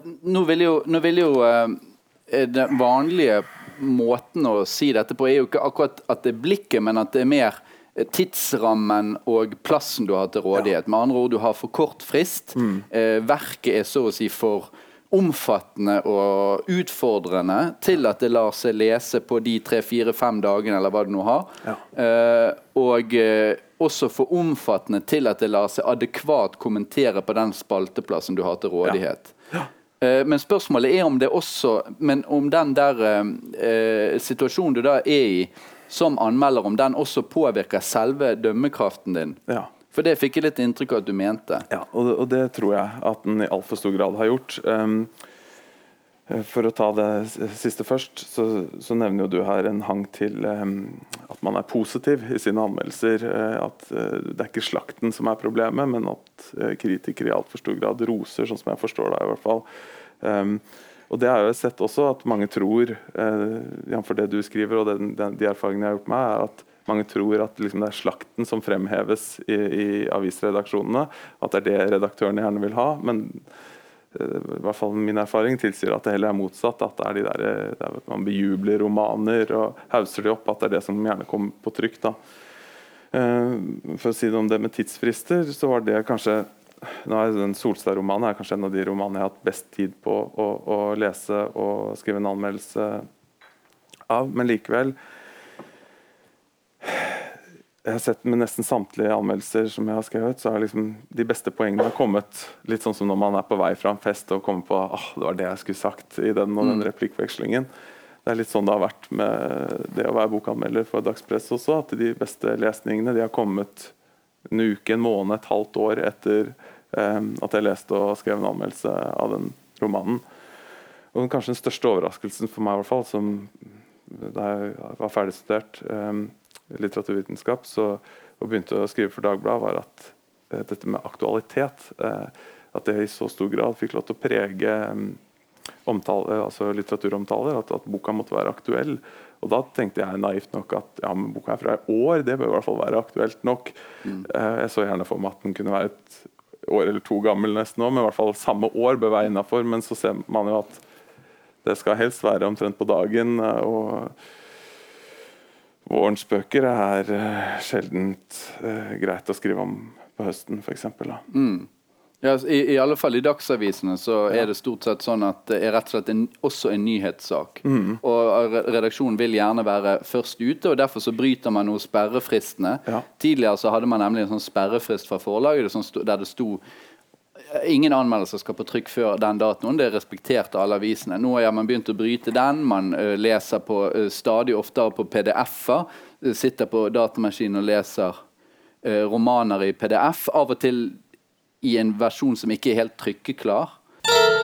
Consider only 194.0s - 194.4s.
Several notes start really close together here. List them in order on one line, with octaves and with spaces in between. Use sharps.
A5 A#4 E5 A4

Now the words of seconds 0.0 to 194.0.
nå vil jo, nå vil jo uh, den vanlige måten å si dette på er jo ikke akkurat at det er blikket, men at det er mer eh, tidsrammen og plassen du har til rådighet. Med andre ord, du har for kort frist. Eh, verket er så å si for omfattende og utfordrende til at det lar seg lese på de tre-fire-fem dagene, eller hva du nå har. Ja. Eh, og eh, også for omfattende til at det lar seg adekvat kommentere på den spalteplassen du har til rådighet. Eh, men spørsmålet er om det også Men om den der eh, situasjonen du da er i som anmelder, om den også påvirker selve dømmekraften din. Ja. For det fikk jeg litt inntrykk av at du mente. Ja, og det, og det tror jeg at den i altfor stor grad har gjort. Um, for å ta det siste først, så, så nevner jo du her en hang til um, at man er positiv i sine anmeldelser. eh, at uh, det er ikke slakten som er problemet, men at uh, kritikere i altfor stor grad roser, sånn som jeg forstår det i hvert fall. Um, og det har jeg sett også, at mange tror, uh, jf. det du skriver og den, den, de erfaringene jeg har gjort meg, er at mange tror at liksom, det er slakten som fremheves i, i avisredaksjonene. At det er det redaktørene gjerne vil ha. Men eh, i hvert fall min erfaring tilsier at det heller er motsatt. At det er de der, eh, der man bejubler romaner og hauser de opp. At det er det som gjerne kommer på trykk. da. Eh, For å si det om det med tidsfrister, så var det kanskje nå er den Solstad-romanen er kanskje en av de romanene jeg har hatt best tid på å, å lese og skrive en anmeldelse av, men likevel jeg har sett med nesten samtlige anmeldelser som jeg har skrevet, så har liksom de beste poengene har kommet litt sånn som når man er på vei fra en fest og kommer på ah, det var det jeg skulle sagt i den og den replikkvekslingen. Det er litt sånn det har vært med det å være bokanmelder for dagspress også. At de beste lesningene de har kommet en uke, en måned, et halvt år etter eh, at jeg leste og skrev en anmeldelse av den romanen. Og kanskje den største overraskelsen for meg, i hvert fall, som da jeg var ferdigstudert eh, litteraturvitenskap så, og begynte å skrive for Dagbladet, var at eh, dette med aktualitet eh, At det i så stor grad fikk lov til å prege mm, omtale, altså litteraturomtaler. At, at boka måtte være aktuell. Og da tenkte jeg naivt nok at ja, men boka er fra i år, det bør i hvert fall være aktuelt nok. Eh, jeg så gjerne for meg at den kunne være et år eller to gammel nesten òg, men i hvert fall samme år bør være innafor. Men så ser man jo at det skal helst være omtrent på dagen. eh, og Vårens bøker er uh, sjelden greit å skrive om på høsten, f.eks. Ja, altså, i, I alle fall i dagsavisene så er det stort sett sånn at det er rett og slett en, også en nyhetssak. Og redaksjonen vil gjerne være først ute, og derfor så bryter man noe sperrefristene. Ja. Tidligere så hadde man nemlig en sånn sperrefrist fra forlaget der det sto Ingen anmeldelser skal på trykk før den datoen. Det er respektert av alle avisene. Nå har man begynt å bryte den. Man leser på, stadig oftere på PDF-er. Sitter på datamaskinen og leser romaner i PDF. Av og til i en versjon som ikke er helt trykkeklar.